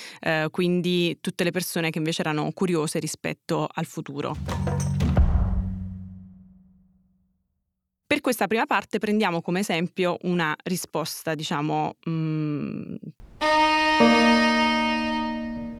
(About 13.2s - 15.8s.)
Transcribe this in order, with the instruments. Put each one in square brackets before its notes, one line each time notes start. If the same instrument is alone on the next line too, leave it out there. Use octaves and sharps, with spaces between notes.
[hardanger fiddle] D#4
[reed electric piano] A#3 D5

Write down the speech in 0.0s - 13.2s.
eh, quindi tutte le persone che invece erano curiose rispetto al futuro. Per questa prima parte prendiamo come esempio una risposta, diciamo, mh, mm,